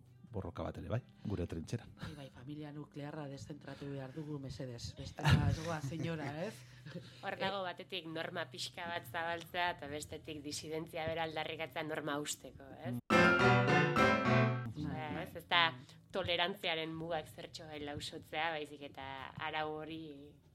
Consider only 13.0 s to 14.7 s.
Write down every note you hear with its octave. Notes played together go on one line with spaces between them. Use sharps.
A2 F3 C4 E6
F6
B2 G3 B3 F6
D3 F3 B3
A2 G3 C4 E6
B2 A3 C4